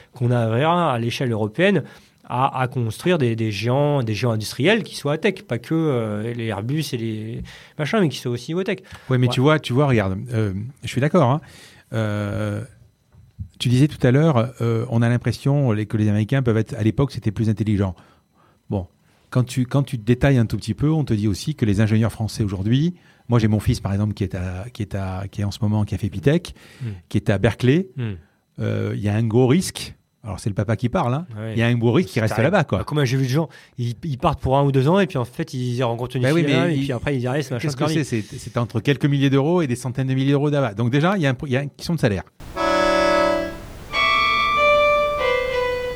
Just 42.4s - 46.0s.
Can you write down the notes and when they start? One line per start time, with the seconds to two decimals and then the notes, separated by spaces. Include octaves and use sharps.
42.57 F#3 D4 E4
43.93 E5 C#6 D6
44.56 D5
45.18 B4 C5
45.51 B4